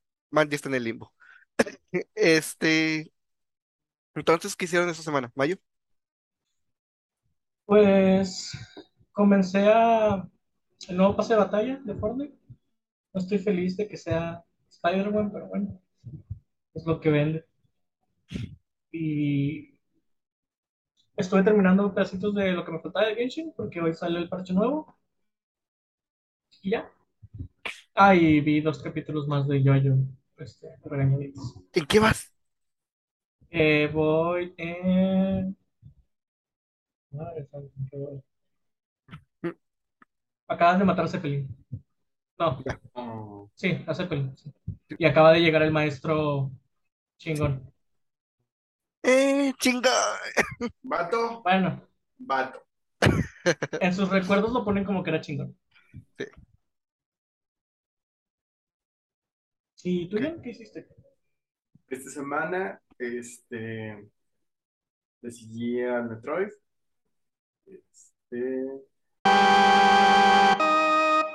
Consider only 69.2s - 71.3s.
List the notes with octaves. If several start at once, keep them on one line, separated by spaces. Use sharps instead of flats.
G3 G#3 G4 B4 G5 C#6
D#4 D#5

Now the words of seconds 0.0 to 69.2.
Mandy está en el limbo. Este. Entonces, ¿qué hicieron esta semana? ¿Mayo? Pues comencé a el nuevo pase de batalla de Fortnite. No estoy feliz de que sea Spider-Man, pero bueno, es lo que vende. Y estuve terminando pedacitos de lo que me faltaba de Genshin, porque hoy sale el parche nuevo. Y ya. Ah, y vi dos capítulos más de Jojo, este, regañaditos. ¿En qué vas? Eh, voy en. Madre santa, ¿en qué voy? Acabas de matar a Zeppelin. No, Oh, sí, a Zeppelin. sí. Y acaba de llegar el maestro chingón. ¡Eh, chinga! Vato, Bueno, vato. en sus recuerdos lo ponen como que era chingón. Sí. ¿Y tú, Jan, qué hiciste? Esta semana, este, decidí al Metroid. Este,